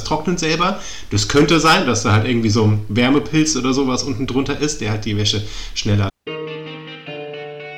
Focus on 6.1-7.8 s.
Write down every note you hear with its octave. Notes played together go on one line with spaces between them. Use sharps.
D#3 D#4
D4
C4
C4
D3 F4
F#4
F#4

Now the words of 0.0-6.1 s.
Trocknen selber. Das könnte sein, dass da halt irgendwie so ein Wärmepilz oder sowas unten drunter ist, der halt die Wäsche schneller